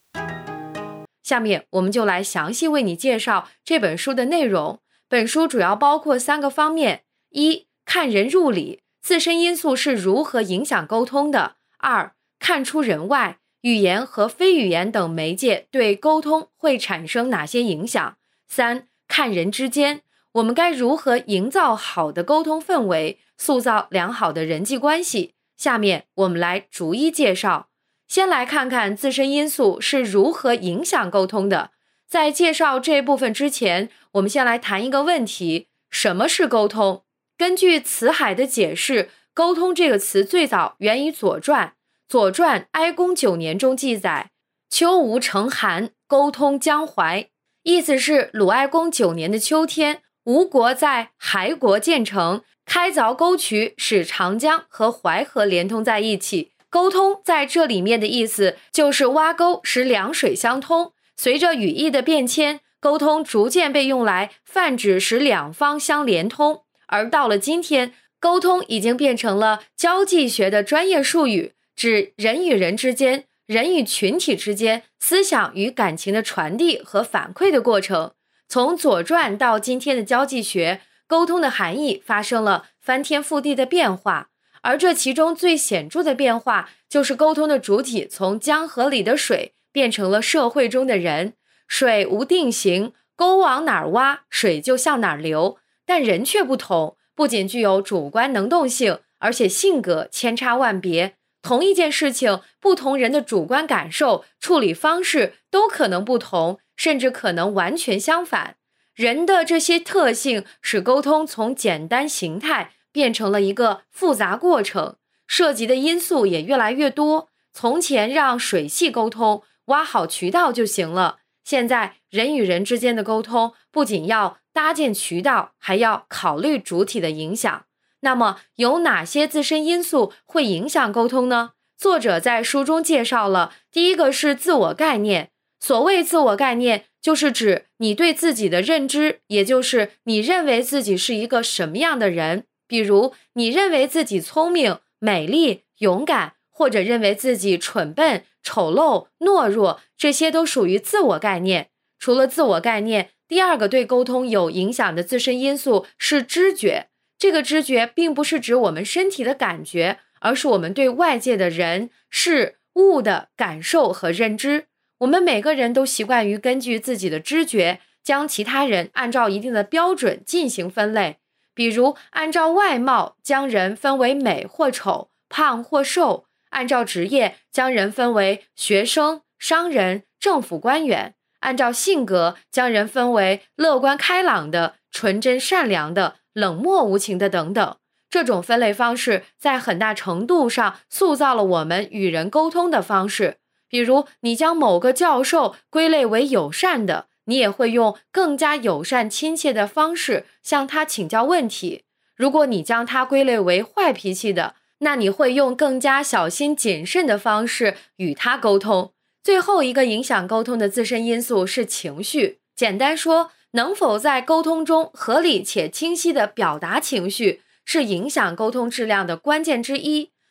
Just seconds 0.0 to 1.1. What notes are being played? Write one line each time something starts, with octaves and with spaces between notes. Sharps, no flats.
E2 E4 G4 G#4
B2 A#6
D#3 G#4 G5 G#6
G#3 D#5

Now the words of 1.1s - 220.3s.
下面我们就来详细为你介绍这本书的内容。本书主要包括三个方面：一看人入理，自身因素是如何影响沟通的；二看出人外，语言和非语言等媒介对沟通会产生哪些影响；三看人之间，我们该如何营造好的沟通氛围，塑造良好的人际关系。下面我们来逐一介绍。先来看看自身因素是如何影响沟通的。在介绍这部分之前，我们先来谈一个问题：什么是沟通？根据辞海的解释，“沟通”这个词最早源于《左传》。《左传》哀公九年中记载：“秋无成寒，沟通江淮。”意思是鲁哀公九年的秋天，吴国在海国建成，开凿沟渠，使长江和淮河连通在一起。沟通在这里面的意思就是挖沟，使两水相通。随着语义的变迁，沟通逐渐被用来泛指使两方相连通。而到了今天，沟通已经变成了交际学的专业术语，指人与人之间、人与群体之间思想与感情的传递和反馈的过程。从《左传》到今天的交际学，沟通的含义发生了翻天覆地的变化。而这其中最显著的变化，就是沟通的主体从江河里的水变成了社会中的人。水无定型，沟往哪儿挖，水就向哪儿流，但人却不同，不仅具有主观能动性，而且性格千差万别。同一件事情，不同人的主观感受、处理方式都可能不同，甚至可能完全相反。人的这些特性，使沟通从简单形态。变成了一个复杂过程，涉及的因素也越来越多。从前让水系沟通，挖好渠道就行了。现在人与人之间的沟通，不仅要搭建渠道，还要考虑主体的影响。那么，有哪些自身因素会影响沟通呢？作者在书中介绍了，第一个是自我概念。所谓自我概念，就是指你对自己的认知，也就是你认为自己是一个什么样的人。比如，你认为自己聪明、美丽、勇敢，或者认为自己蠢笨、丑陋、懦弱，这些都属于自我概念。除了自我概念，第二个对沟通有影响的自身因素是知觉。这个知觉并不是指我们身体的感觉，而是我们对外界的人事物的感受和认知。我们每个人都习惯于根据自己的知觉，将其他人按照一定的标准进行分类。比如，按照外貌将人分为美或丑、胖或瘦；按照职业将人分为学生、商人、政府官员；按照性格将人分为乐观开朗的、纯真善良的、冷漠无情的等等。这种分类方式在很大程度上塑造了我们与人沟通的方式。比如，你将某个教授归类为友善的。你也会用更加友善、亲切的方式向他请教问题。如果你将他归类为坏脾气的，那你会用更加小心谨慎的方式与他沟通。最后一个影响沟通的自身因素是情绪。简单说，能否在沟通中合理且清晰地表达情绪，是影响沟通质量的关键之一。